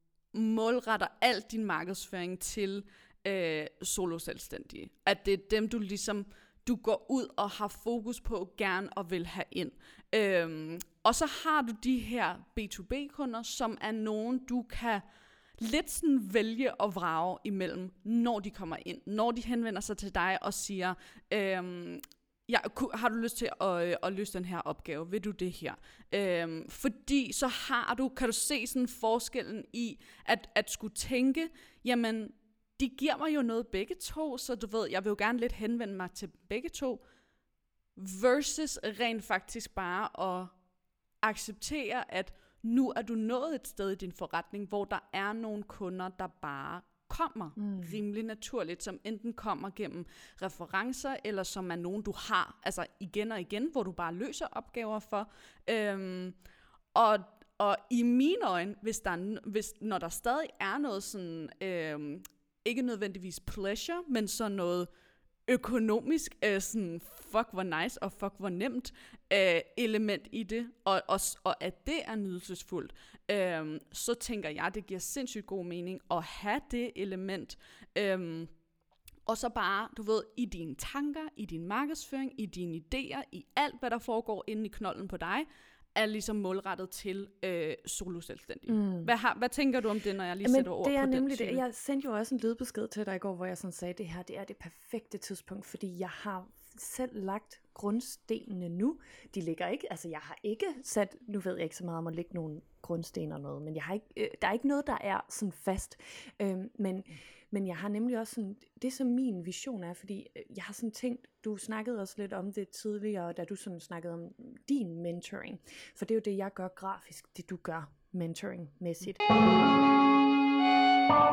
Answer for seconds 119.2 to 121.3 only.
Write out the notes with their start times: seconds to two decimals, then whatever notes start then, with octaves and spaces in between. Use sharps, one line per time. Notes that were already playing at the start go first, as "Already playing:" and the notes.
Already playing: G#4
119.30 A3
119.45 F#3
119.62 C#4
120.60 F#5
121.09 D4